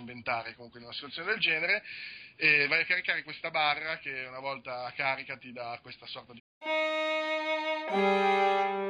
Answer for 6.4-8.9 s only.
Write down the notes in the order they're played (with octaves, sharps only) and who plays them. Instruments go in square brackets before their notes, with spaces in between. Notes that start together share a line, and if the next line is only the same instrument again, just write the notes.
[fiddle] D#4
[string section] G3 [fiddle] G#4 G5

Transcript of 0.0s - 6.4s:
inventare comunque in una situazione del genere, e vai a caricare questa barra che una volta carica ti dà questa sorta di